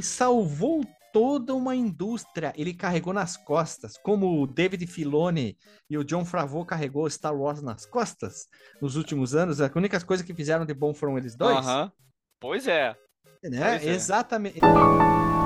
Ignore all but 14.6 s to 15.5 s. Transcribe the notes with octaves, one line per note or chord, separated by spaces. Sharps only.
A2 E3 G#3 D4 A5
D6
C#6
A5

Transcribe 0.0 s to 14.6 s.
salvou toda uma indústria. Ele carregou nas costas, como o David Filoni e o John Favreau carregou Star Wars nas costas nos últimos anos. As únicas coisas que fizeram de bom foram eles dois. Uhum. Pois é. Né? Pois é. Exatamente,